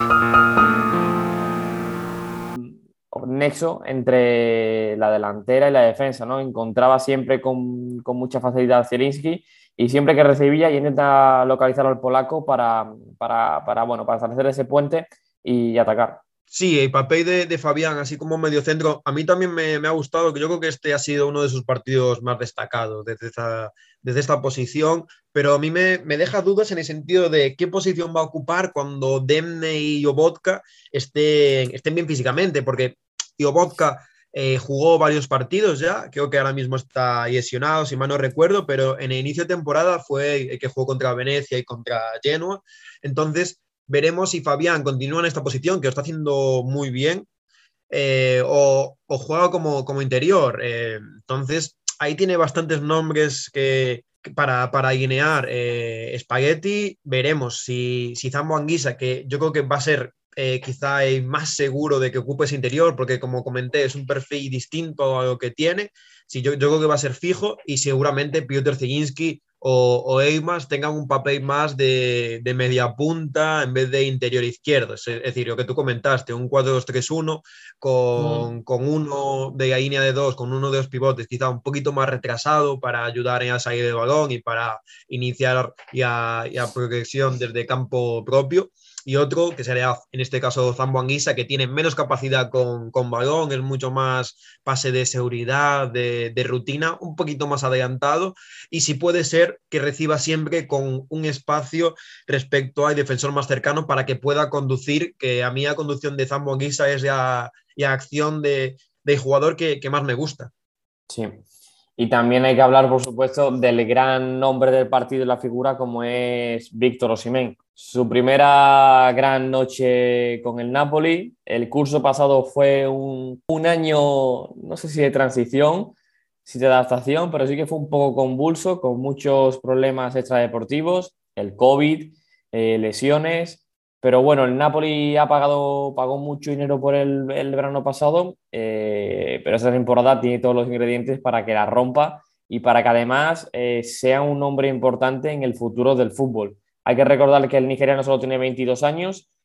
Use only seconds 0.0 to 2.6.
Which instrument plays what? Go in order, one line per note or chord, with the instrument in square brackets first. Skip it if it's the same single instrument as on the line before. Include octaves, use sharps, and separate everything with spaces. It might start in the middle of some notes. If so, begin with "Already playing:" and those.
Already playing: [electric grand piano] A#2 [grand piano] D6 E6
[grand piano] D#6 F6
[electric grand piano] A#2
[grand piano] D#6 F6
[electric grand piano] A3 [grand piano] D#6 F6
[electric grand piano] F3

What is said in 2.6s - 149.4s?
nexo entre la delantera y la defensa, ¿no? Encontraba siempre con, con mucha facilidad a Zielinski y siempre que recibía intenta localizar al polaco para, para, bueno, para establecer ese puente y atacar. Sí, el papel de, de Fabián, así como medio centro, a mí también me, me, ha gustado, que yo creo que este ha sido uno de sus partidos más destacados desde esta, desde esta posición, pero a mí me, me, deja dudas en el sentido de qué posición va a ocupar cuando Demne y Obotka estén, estén bien físicamente, porque Obotka eh, jugó varios partidos ya, creo que ahora mismo está lesionado, si mal no recuerdo, pero en el inicio de temporada fue el que jugó contra Venecia y contra Genoa. Entonces, veremos si Fabián continúa en esta posición, que lo está haciendo muy bien, eh, o, o, juega como, como interior. Eh, entonces, ahí tiene bastantes nombres que, para, para guinear eh, Spaghetti. Veremos si, si Zambo Anguisa, que yo creo que va a ser eh, quizá más seguro de que ocupe ese interior, porque como comenté, es un perfil distinto a lo que tiene. Sí, yo, yo creo que va a ser fijo y seguramente Piotr Zelinski o, o Eimas tengan un papel más de, de, media punta en vez de interior izquierdo. Es, decir, lo que tú comentaste, un 4-2-3-1 con, mm. con, uno de la línea de dos, con uno de los pivotes quizá un poquito más retrasado para ayudar en la salida de balón y para iniciar ya progresión desde campo propio y otro que sería en este caso Zambo Anguisa, que tiene menos capacidad con, con balón, es mucho más pase de seguridad, de, rutina, un poquito más adelantado y si puede ser que reciba siempre con un espacio respecto al defensor más cercano para que pueda conducir, que a mí la conducción de Zambo Anguisa es ya, ya acción de, de jugador que, que más me gusta. Sí, y también hay que hablar, por supuesto, del gran nombre del partido y la figura como es Víctor Osimén. Su primera gran noche con el Napoli. El curso pasado fue un, un, año, no sé si de transición, si de adaptación, pero sí que fue un poco convulso, con muchos problemas extradeportivos, el COVID, eh, lesiones. Pero bueno, el Napoli ha pagado, pagó mucho dinero por el, el verano pasado, eh, pero esta temporada tiene todos los ingredientes para que la rompa y para que además eh, sea un hombre importante en el futuro del fútbol. Hay que recordar que el nigeriano solo tiene 22 años